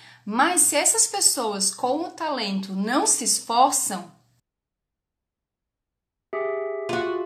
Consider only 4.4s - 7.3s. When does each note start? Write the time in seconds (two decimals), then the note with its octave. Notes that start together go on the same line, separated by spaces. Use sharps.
6.33 G4 G#4 E5
6.89 F4 F#4